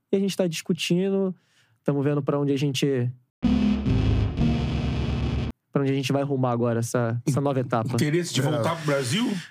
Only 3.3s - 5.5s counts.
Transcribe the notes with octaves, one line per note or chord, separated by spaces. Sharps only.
C#2 G#3 B3
G#1 D2 G2 C3
D1 C2 D#3 A#3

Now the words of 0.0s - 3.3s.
E a gente tá discutindo. Estamos vendo pra onde a gente.